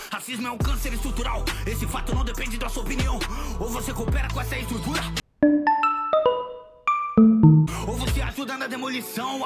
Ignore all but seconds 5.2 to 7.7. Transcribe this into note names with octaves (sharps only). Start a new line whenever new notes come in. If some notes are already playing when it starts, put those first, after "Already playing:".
D4
A5
E6
D#5
B4
D6
A3
D#3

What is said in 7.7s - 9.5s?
ou você ajuda na demolição.